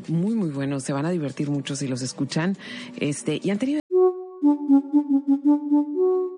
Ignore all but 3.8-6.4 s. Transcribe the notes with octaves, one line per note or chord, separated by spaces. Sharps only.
F#4
D4
C#4
D4
C#4
C#4
D4
D4
F#4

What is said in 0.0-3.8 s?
muy, muy buenos, se van a divertir mucho si los escuchan. Este, y han tenido